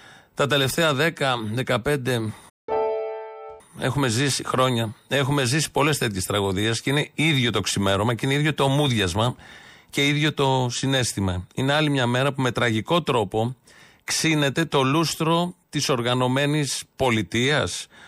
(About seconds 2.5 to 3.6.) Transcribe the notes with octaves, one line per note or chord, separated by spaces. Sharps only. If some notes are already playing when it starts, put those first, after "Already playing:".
A4 D5 E5 G5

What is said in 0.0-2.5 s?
Τα τελευταία 10-15